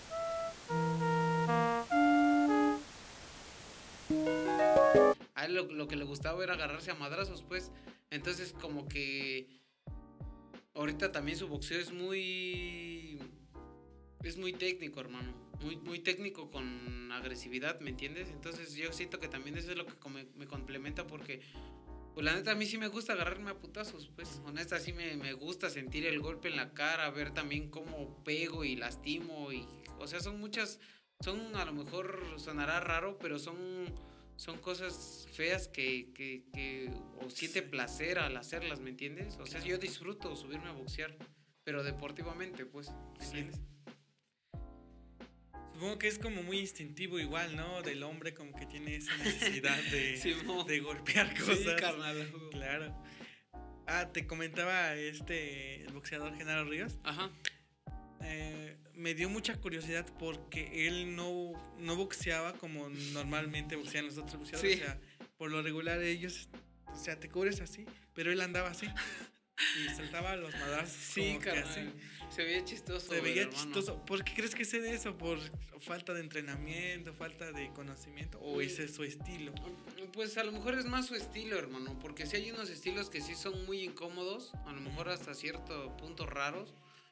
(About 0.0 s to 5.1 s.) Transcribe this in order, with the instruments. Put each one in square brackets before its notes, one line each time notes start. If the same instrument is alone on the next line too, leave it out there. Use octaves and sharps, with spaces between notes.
[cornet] E5
[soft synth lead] E3 [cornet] A#4
[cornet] A#4
A#3
[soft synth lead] D4 [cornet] F5
[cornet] G#4
[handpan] D#4
[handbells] B4
F#4 G#5
D#5 F#5
[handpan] C#5
[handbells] C4 [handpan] G#4 B4 D5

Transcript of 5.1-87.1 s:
a él lo, lo que le gustaba era agarrarse a madrazos, pues entonces como que ahorita también su boxeo es muy es muy técnico, hermano, muy muy técnico con agresividad, ¿me entiendes? Entonces yo siento que también eso es lo que me complementa porque pues la neta a mí sí me gusta agarrarme a putazos, pues honesta sí me, me gusta sentir el golpe en la cara, ver también cómo pego y lastimo y o sea, son muchas son a lo mejor sonará raro, pero son son cosas feas que, que, que o siente placer al hacerlas, ¿me entiendes? O sea, yo disfruto subirme a boxear, pero deportivamente, pues, ¿me entiendes? Supongo que es como muy instintivo igual, ¿no? Del hombre como que tiene esa necesidad de, de golpear cosas. Sí, carnal. Claro. Ah, te comentaba este, el boxeador Genaro Ríos. Ajá. Eh, me dio mucha curiosidad porque él no, no boxeaba como normalmente boxean los otros boxeadores. Sí. O sea, por lo regular ellos, o sea, te cubres así, pero él andaba así. Y saltaba los madrazos. Sí, carnal. Se veía chistoso. Se veía chistoso. ¿Por qué crees que sé de eso? ¿Por falta de entrenamiento, falta de conocimiento? ¿O ese es su estilo? Pues a lo mejor es más su estilo, hermano, porque si hay unos estilos que sí son muy incómodos, a lo mejor hasta cierto punto raros,